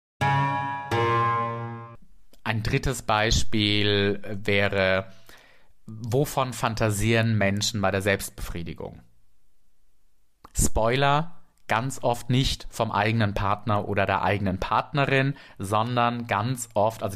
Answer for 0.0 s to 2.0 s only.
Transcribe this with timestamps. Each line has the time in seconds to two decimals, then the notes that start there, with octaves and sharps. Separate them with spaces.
0.21 C#3
0.91 A#2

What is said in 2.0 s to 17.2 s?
Ein drittes Beispiel wäre, wovon fantasieren Menschen bei der Selbstbefriedigung? Spoiler, ganz oft nicht vom eigenen Partner oder der eigenen Partnerin, sondern ganz oft, also